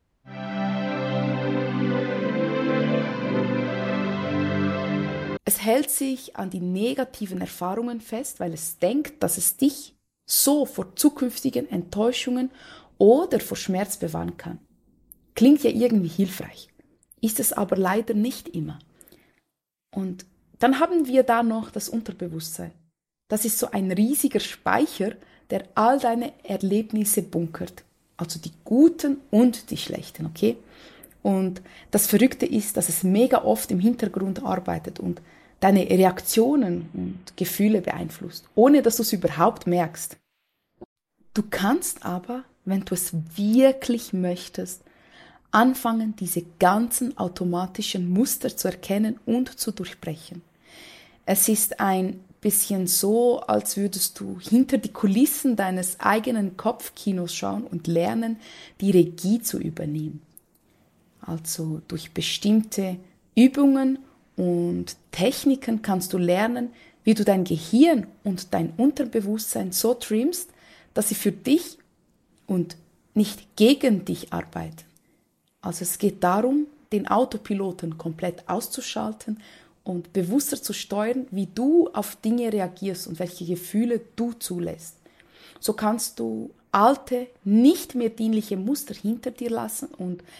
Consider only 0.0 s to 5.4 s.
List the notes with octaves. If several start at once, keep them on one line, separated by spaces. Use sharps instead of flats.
C3 G3 D4 E5 G5
C5 E5
C3 G3 B3 D4 C5
B4
D3 A3 C4 E4 C5
B4 D5
B2 G3 B3 D4 C5
C5 E5
G2 D3 G3 D4
C5
E2 D3 G3